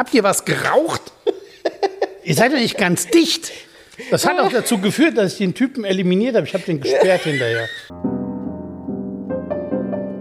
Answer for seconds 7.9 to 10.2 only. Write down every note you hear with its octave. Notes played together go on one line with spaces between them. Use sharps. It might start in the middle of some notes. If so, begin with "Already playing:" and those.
Already playing: F2
C3 G3 B3
F2
C3 G3 B3
F2 C5
D5
C3 G3 B3 C5
D5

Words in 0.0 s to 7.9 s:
Habt ihr was geraucht? Ihr seid doch nicht ganz dicht. Das hat auch dazu geführt, dass ich den Typen eliminiert habe. Ich habe den gesperrt hinterher.